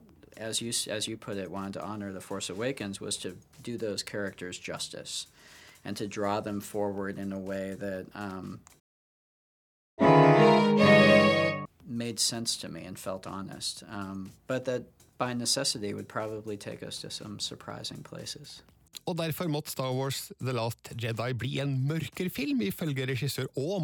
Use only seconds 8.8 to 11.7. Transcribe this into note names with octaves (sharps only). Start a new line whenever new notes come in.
D3 D#3 C#4 F4 G#4 B4 E5
G#3 A#4
G2 D3 E3 C#5 D#5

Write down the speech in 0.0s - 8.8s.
as you as you put it, wanted to honor the Force Awakens was to do those characters justice, and to draw them forward in a way that um,